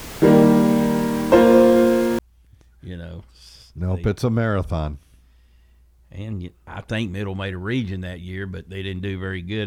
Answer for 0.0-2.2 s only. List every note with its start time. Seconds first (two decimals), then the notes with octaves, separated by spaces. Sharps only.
0.22 D#3 G3 A#3
1.32 A#3 F4 C5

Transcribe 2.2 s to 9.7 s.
You know, Nope, They- it's a marathon. And I think Middle made a region that year, but they didn't do very good